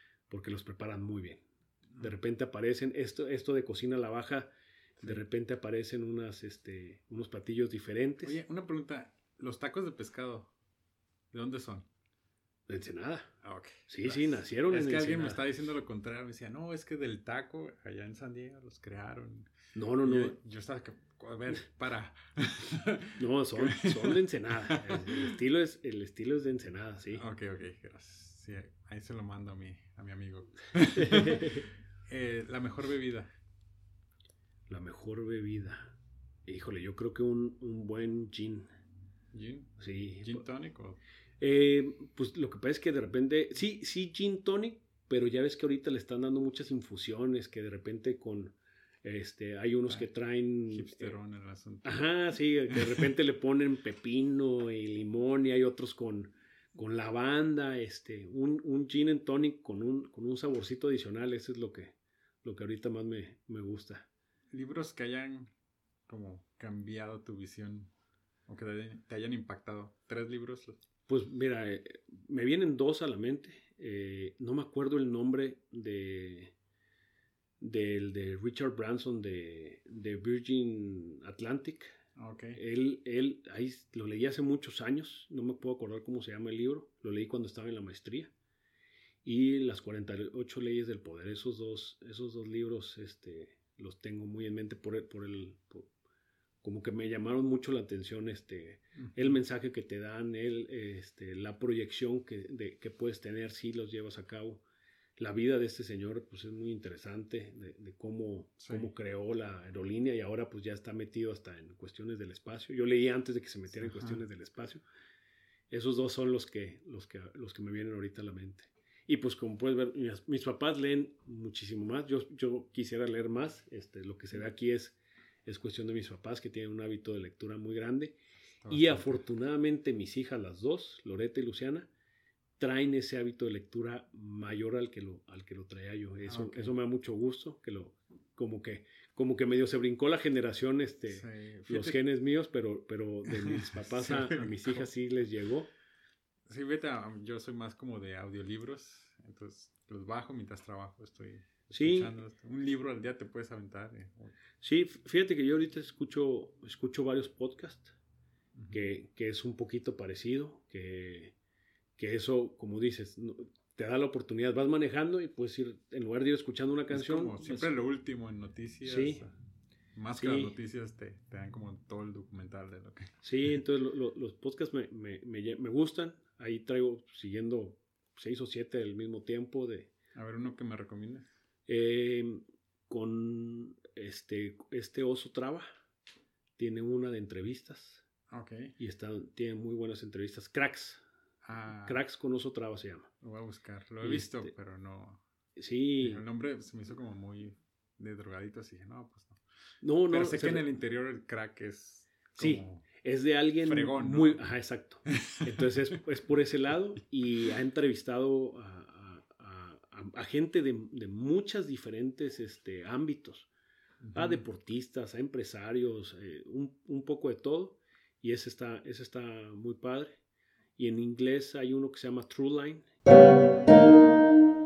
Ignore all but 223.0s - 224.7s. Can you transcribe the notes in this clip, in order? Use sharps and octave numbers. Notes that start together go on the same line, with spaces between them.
C#3 G3 B3 C#5
D#3 A#3 D#4